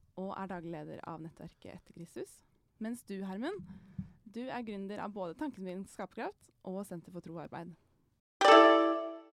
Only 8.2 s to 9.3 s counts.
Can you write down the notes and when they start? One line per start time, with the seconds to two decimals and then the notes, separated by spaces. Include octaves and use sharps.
8.41 G4
8.45 D5
8.48 A4
8.51 E4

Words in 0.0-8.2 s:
Og er daglig leder av nettverket Etter Kristus. Mens du, Hermund, du er gründer av både Tanken min skaperkraft og Senter for tro og arbeid.